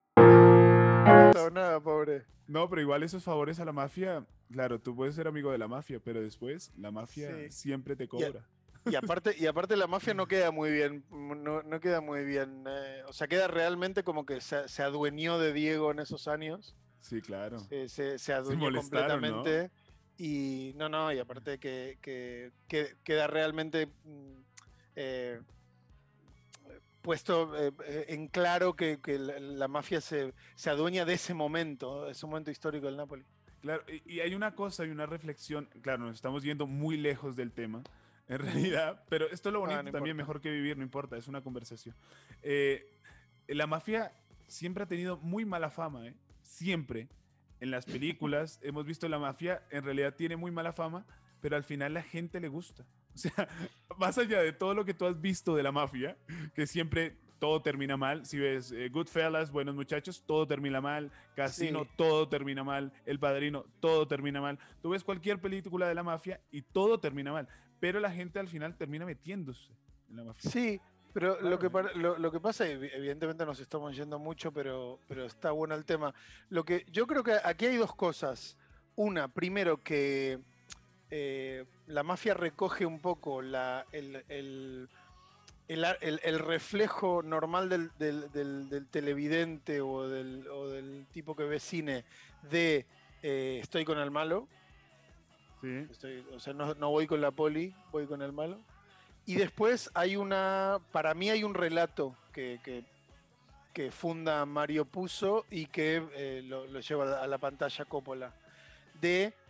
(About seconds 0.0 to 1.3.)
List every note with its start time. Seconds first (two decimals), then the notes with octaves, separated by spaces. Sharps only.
0.17 A#2 F3 A#3
1.06 G#3 F4 C#5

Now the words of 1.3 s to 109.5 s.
pasado nada, pobre. No, pero igual esos favores a la mafia, claro, tú puedes ser amigo de la mafia, pero después la mafia Sí. siempre te cobra. Y aparte, y aparte la mafia no queda muy bien, no, no queda muy bien. eh, o sea, queda realmente como que se, se adueñó de Diego en esos años. Sí, claro. Se, se, se adueñó ¿no? Y no, no, y aparte que, que- que queda realmente mm, eh, puesto eh, eh, en claro que, que la, la mafia se, se adueña de ese momento, de ese momento histórico del Napoli. Claro, y, y hay una cosa y una reflexión, claro, nos estamos yendo muy lejos del tema, en realidad, pero esto es lo Ah, bonito no también, mejor que vivir, no importa, es una conversación. Eh, la mafia siempre ha tenido muy mala fama, ¿eh? Siempre. En las películas hemos visto la mafia, en realidad tiene muy mala fama, pero al final la gente le gusta. O sea, más allá de todo lo que tú has visto de la mafia, que siempre todo termina mal. Si ves eh, Goodfellas, Buenos Muchachos, todo termina mal. Casino, Sí. todo termina mal. El Padrino, todo termina mal. Tú ves cualquier película de la mafia y todo termina mal. Pero la gente al final termina metiéndose en la mafia. Sí, pero lo, que, lo, lo que pasa, evi- evidentemente nos estamos yendo mucho, pero, pero está bueno el tema. Lo que yo creo que aquí hay dos cosas. Una, primero que eh, la mafia recoge un poco la, el, el- el el- el reflejo normal del, del- del- del televidente o del, o del tipo que ve cine de eh, estoy con el malo, Sí. Estoy- o sea, no, no voy con la poli, voy con el malo. Y después hay una, para mí hay un relato que, que, funda Mario Puzo y que eh, lo, lleva a la pantalla Coppola, de